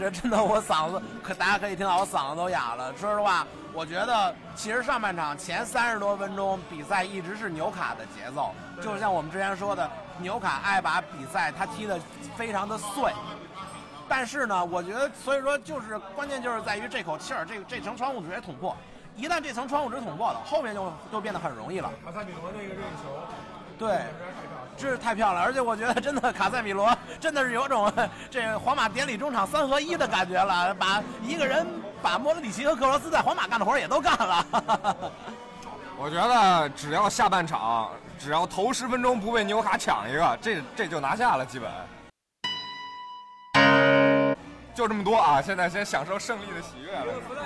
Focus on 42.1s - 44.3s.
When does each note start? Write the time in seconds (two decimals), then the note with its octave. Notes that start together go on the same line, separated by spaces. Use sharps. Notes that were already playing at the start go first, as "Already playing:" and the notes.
42.44 B5
43.54 C#3 G#3 A#4 C#5